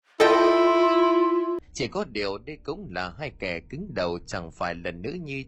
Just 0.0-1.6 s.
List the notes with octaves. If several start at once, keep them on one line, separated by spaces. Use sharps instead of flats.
E4 F4 A4 D#5 G5